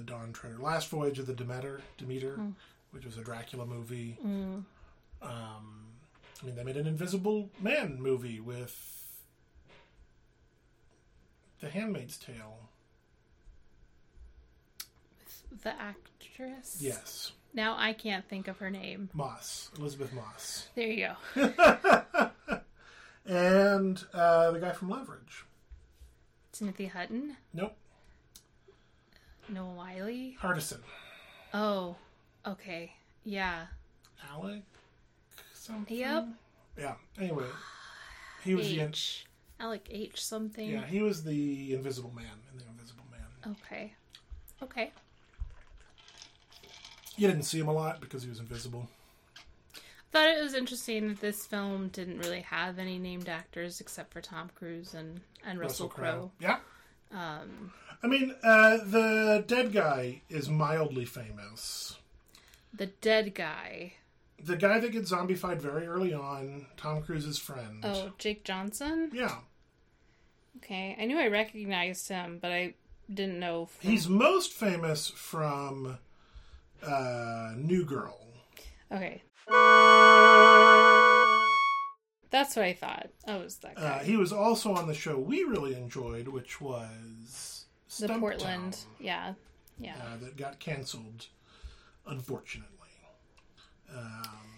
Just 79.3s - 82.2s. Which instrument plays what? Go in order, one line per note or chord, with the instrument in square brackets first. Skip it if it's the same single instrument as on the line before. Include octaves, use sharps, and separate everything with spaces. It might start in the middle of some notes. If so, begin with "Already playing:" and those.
[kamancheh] A3 F#6 [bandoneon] B4 [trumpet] C#6 [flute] D6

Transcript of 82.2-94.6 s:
That's what I thought. Oh, it was that guy. Uh, he was also on the show we really enjoyed, which was the Stumptown, Portland. Yeah. Yeah. uh, that got canceled, unfortunately. Um,